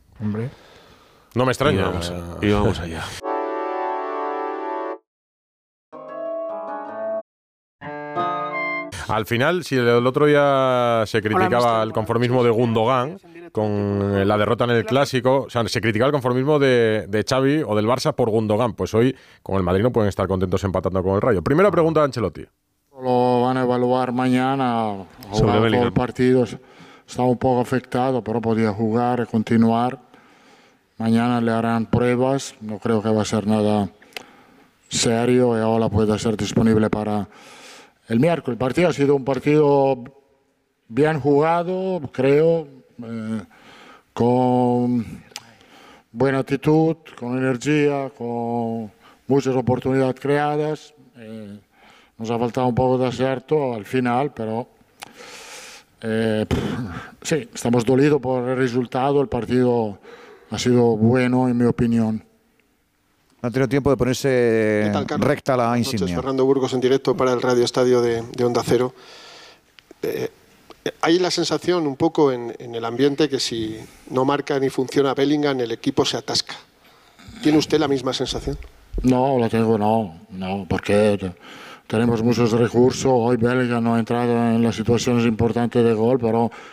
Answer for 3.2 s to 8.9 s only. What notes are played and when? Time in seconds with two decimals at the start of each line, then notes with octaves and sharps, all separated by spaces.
3.21 D4 E4 F#4 G4 A4 C#5
5.93 D#3 C4 C#5
6.08 C#5 E5 C#6
6.25 G4
6.49 G3 G#3
6.67 C#4 D4 C#5 D#5
6.85 A2 D#4 A#5
7.82 D3
8.16 F3 D4 D#6
8.52 E5 C6